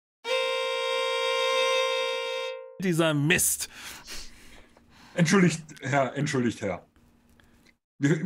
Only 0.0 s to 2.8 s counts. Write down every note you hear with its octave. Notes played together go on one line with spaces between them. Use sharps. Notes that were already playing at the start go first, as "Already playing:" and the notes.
A#4 C5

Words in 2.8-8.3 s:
dieser Mist? Entschuldigt, Herr, entschuldigt, Herr. Wir,